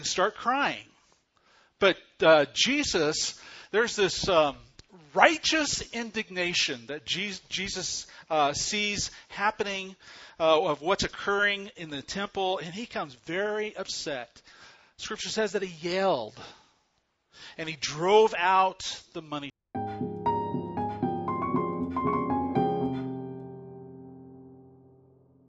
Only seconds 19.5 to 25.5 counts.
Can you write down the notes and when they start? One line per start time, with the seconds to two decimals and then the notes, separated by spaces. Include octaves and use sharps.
19.75 G#2 G5
20.01 F3 G#3
20.26 G#2 A#5
20.52 F3 G#3
20.77 G#2 G#5
21.02 F3 G#3 G5
21.28 G#2 C6
21.42 C#6
21.54 F3 G#3 C6
21.79 F2
21.96 C6
22.04 C#3 F3 G#3 C#6
22.13 C6
22.29 F2 G#5
22.55 C#3 F3 G#3 G5
22.81 C3